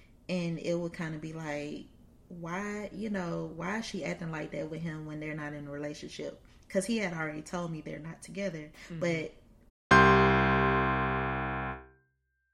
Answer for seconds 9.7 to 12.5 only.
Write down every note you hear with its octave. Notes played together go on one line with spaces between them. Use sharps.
C2 G4 C6 G6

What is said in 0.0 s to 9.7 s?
and it would kind of be like why you know why is she acting like that with him when they're not in a relationship? Because he had already told me they're not together mm-hmm. but